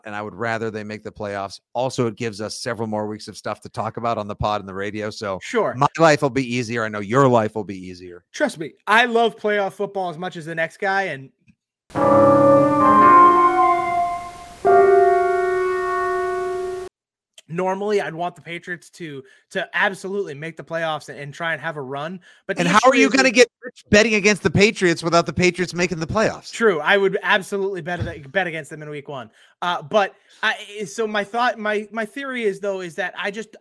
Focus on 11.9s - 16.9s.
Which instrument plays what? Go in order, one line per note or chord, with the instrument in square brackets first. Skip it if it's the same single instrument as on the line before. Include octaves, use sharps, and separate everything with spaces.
[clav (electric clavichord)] G#2 C#3 E3 [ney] D4 [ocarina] C#5
[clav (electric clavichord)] G#3 C4 [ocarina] C6
[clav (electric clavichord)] F4 F#4
[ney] F#5
F5
[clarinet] F#4 [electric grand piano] G4 F5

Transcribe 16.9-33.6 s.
normally I'd want the Patriots to to absolutely make the playoffs and, and try and have a run. But And how are you going to get rich betting against the Patriots without the Patriots making the playoffs? True, I would absolutely bet bet against them in week one. Uh, but I so my thought, my my theory is though is that I just